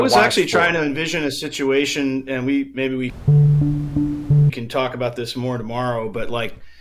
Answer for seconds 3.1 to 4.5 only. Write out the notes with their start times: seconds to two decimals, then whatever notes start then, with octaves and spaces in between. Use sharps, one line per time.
3.28 D3
3.61 D4
3.96 D4
4.30 D3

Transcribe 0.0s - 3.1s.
was actually for. trying to envision a situation, and we maybe we